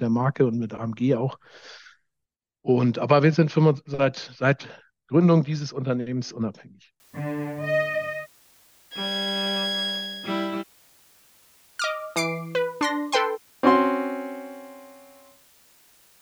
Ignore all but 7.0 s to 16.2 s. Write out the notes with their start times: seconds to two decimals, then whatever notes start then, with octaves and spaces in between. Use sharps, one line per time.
7.15 D3
7.61 D#5
8.96 G3 G#6
10.24 G3 E4
11.79 D#5 D6 F6
12.16 E3 D6 C7 D7
12.55 B4
12.81 D4 C6 A#6
13.12 A4 B4 G5 C6
13.63 C4 C#4 F#4 C6